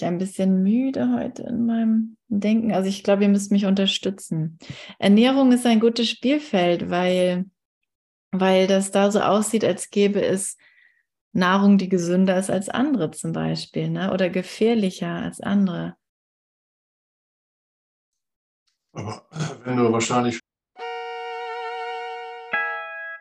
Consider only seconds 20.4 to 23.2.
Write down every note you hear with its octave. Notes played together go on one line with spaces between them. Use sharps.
A#4 F#5
E5 G#5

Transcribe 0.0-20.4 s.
ein bisschen müde heute in meinem Denken. Also ich glaube, ihr müsst mich unterstützen. Ernährung ist ein gutes Spielfeld, weil, weil das da so aussieht, als gäbe es Nahrung, die gesünder ist als andere zum Beispiel, ne? oder gefährlicher als andere. Aber wenn du wahrscheinlich